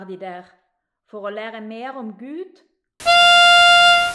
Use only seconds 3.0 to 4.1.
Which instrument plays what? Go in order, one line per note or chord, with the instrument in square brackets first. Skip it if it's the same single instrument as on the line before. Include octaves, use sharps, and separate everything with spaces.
[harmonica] F5